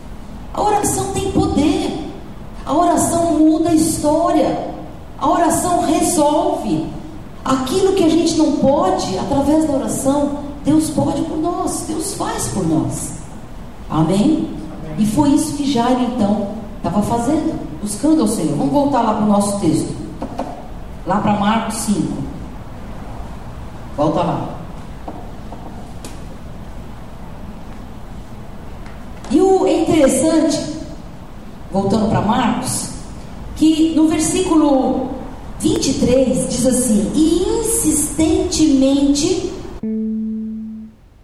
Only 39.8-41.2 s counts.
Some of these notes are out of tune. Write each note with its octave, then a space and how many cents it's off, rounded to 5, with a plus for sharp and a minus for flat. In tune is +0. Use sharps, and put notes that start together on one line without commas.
A3 -5